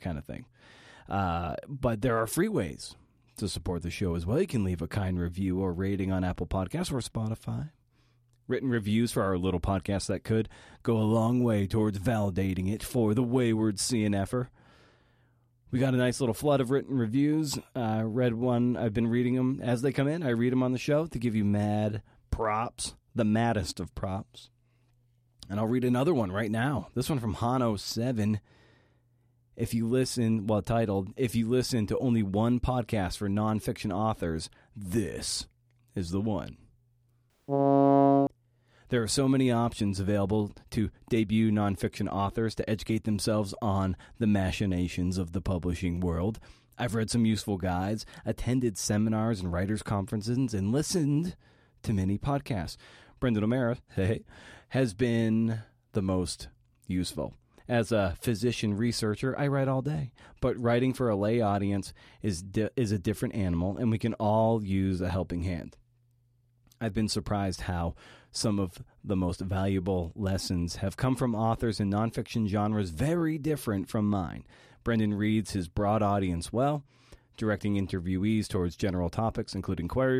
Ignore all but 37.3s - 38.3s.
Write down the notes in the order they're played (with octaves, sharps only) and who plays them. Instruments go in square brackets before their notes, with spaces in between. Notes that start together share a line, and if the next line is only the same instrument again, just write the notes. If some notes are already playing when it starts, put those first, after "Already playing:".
[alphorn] C#3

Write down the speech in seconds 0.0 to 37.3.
kind of thing. Uh, but there are free ways to support the show as well. You can leave a kind review or rating on Apple Podcasts or Spotify written reviews for our little podcast that could go a long way towards validating it for the wayward CNFer. We got a nice little flood of written reviews. I uh, read one. I've been reading them as they come in. I read them on the show to give you mad props, the maddest of props. And I'll read another one right now. This one from Hano7. If you listen, well, titled, If You Listen to Only One Podcast for Nonfiction Authors, this is the one.